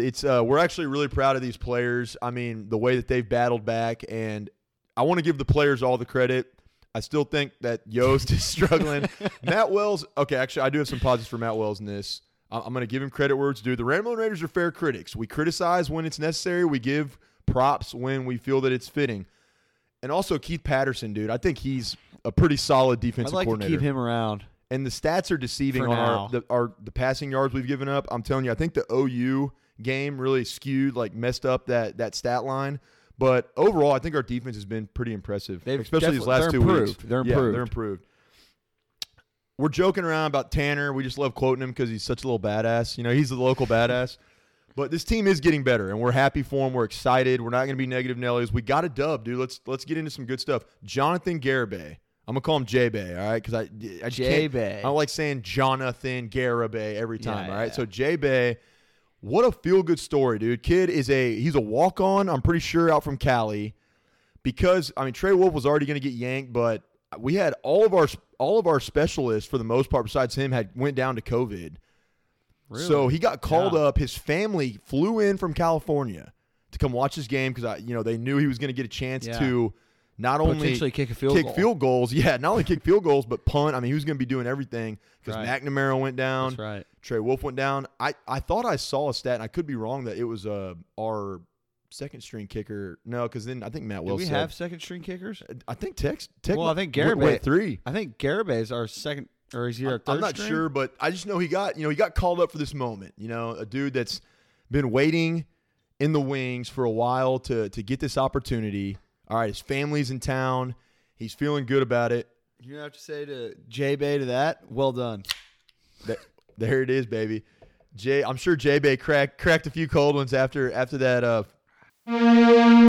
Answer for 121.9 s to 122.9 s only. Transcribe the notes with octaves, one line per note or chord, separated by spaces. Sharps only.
A#3